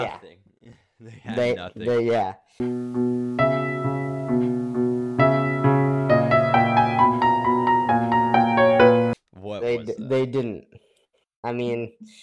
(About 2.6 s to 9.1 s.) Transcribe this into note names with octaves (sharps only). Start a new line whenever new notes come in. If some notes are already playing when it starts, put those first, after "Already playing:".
Already playing: B2
B2
C#3 E5
C#3
B2
B2
C#3 E5
C#3
A#2 D#5
E5
A#2 G5
G#5
B2 B5
A#5
B2 B5
A#5
A#2 G#5
A#5
A#2 G5
C#5
A#2 B4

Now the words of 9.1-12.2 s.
what they, d- they didn't. I mean,